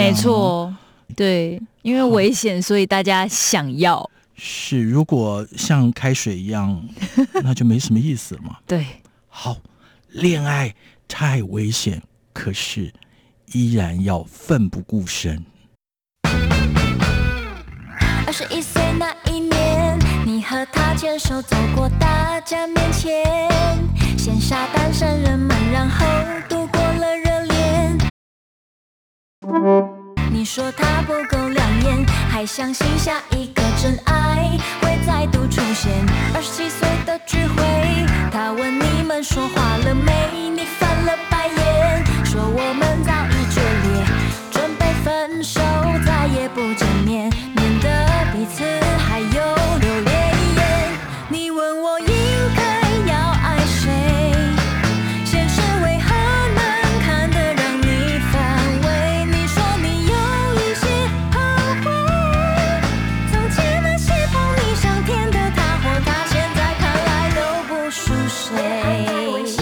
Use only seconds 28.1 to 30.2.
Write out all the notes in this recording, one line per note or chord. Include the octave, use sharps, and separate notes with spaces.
G3
E4
G3